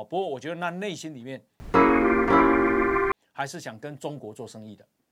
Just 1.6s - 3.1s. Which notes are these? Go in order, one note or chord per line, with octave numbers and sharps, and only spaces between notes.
A#3 C#4 E4 F#4 G#4
F4 G4
A#3 C#4 E4 F4 G4